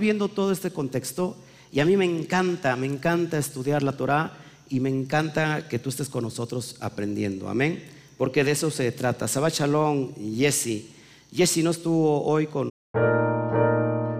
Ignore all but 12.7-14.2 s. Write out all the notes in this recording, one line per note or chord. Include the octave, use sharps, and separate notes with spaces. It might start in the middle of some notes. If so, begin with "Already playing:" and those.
A#2 A3 D#4 A#4 D5
A#2 A3 D#4 A#4 D5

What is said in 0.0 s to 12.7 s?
viendo todo este contexto y a mí me encanta, me encanta estudiar la Torah y me encanta que tú estés con nosotros aprendiendo, amén, porque de eso se trata. Shabbat Shalom, Jesse. Jesse no estuvo hoy con